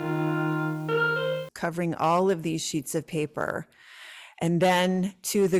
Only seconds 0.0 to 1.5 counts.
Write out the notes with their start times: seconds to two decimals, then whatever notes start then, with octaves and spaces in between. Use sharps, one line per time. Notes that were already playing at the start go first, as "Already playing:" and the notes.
Already playing: D#3 F4
0.88 A#4
1.16 C5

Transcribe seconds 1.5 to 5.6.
covering all of these sheets of paper. And then to the